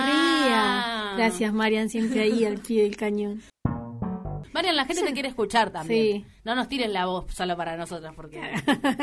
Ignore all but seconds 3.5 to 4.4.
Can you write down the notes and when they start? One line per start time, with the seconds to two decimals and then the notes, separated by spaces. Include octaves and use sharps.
3.65 A#2
4.02 F#3 G3 A3
4.24 G1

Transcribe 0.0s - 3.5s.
Ah. Gracias, Marian, siempre ahí al pie del cañón.